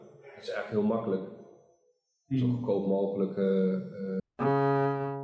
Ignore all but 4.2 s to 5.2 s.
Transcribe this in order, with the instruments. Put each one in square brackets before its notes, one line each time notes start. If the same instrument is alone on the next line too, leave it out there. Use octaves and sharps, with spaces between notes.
[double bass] C#3